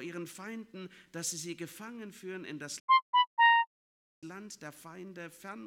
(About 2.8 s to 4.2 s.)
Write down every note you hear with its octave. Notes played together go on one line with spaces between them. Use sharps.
C6
B5
A#5